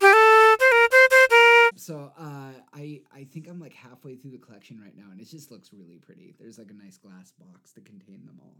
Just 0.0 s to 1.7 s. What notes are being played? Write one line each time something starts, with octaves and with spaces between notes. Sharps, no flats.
G4
A4
C5
A#4
C5
C5
A#4